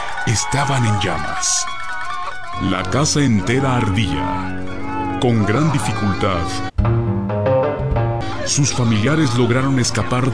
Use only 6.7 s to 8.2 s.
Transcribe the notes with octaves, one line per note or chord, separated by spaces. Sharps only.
G#2
A#2
G2
G#2
C3
D3
C3
G#2
A#2